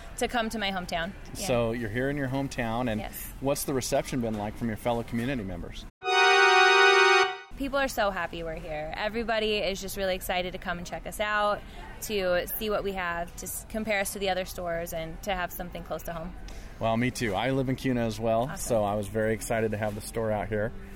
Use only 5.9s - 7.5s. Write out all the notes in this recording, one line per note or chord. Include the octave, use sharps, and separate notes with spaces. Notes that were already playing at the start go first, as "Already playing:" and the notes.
F#4 G4 A#4 F#5 D#6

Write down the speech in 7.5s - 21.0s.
people are so happy we're here. Everybody is just really excited to come and check us out, to see what we have, to compare us to the other stores, and to have something close to home. Well, me too. I live in Kuna as well, Awesome. so I was very excited to have the store out here